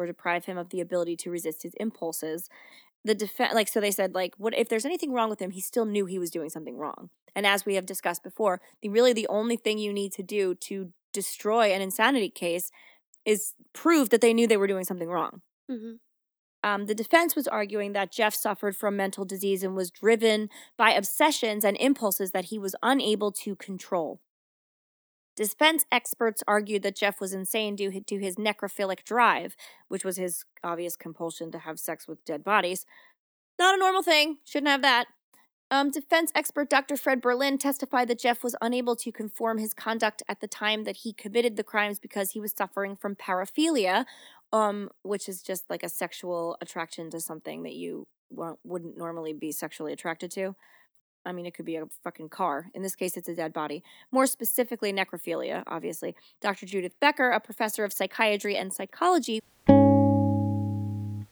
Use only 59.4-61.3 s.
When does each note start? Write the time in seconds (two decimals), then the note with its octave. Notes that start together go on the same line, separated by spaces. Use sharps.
59.68 G#2 C#4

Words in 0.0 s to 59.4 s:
or deprive him of the ability to resist his impulses. The defense, like, so they said, like, what if there's anything wrong with him? He still knew he was doing something wrong. And as we have discussed before, the really the only thing you need to do to destroy an insanity case is prove that they knew they were doing something wrong. Mm-hmm. Um, the defense was arguing that Jeff suffered from mental disease and was driven by obsessions and impulses that he was unable to control. Defense experts argued that Jeff was insane due to his necrophilic drive, which was his obvious compulsion to have sex with dead bodies. Not a normal thing, shouldn't have that. Um, defense expert Dr. Fred Berlin testified that Jeff was unable to conform his conduct at the time that he committed the crimes because he was suffering from paraphilia, um, which is just like a sexual attraction to something that you wouldn't normally be sexually attracted to. I mean, it could be a fucking car. In this case, it's a dead body. More specifically, necrophilia, obviously. Dr. Judith Becker, a professor of psychiatry and psychology,